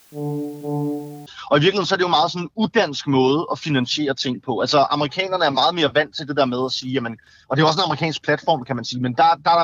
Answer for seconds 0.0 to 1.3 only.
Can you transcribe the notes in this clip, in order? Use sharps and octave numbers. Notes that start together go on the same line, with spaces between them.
D3
D3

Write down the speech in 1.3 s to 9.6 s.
Og i virkeligheden så er det jo meget sådan en udansk måde at finansiere ting på. Altså amerikanerne er meget mere vant til det der med at sige, jamen, og det er også en amerikansk platform, kan man sige, men der, der er der